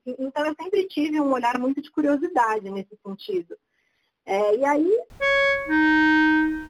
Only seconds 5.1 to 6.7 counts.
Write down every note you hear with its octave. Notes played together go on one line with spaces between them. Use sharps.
C#5
D#4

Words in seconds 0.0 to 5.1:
Então eu sempre tive um olhar muito de curiosidade nesse sentido. É, e aí,